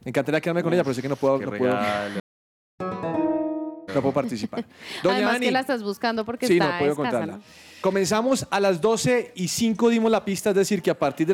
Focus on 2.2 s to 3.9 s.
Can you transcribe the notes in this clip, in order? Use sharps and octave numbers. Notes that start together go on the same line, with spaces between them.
F#3
B3
E3
D#4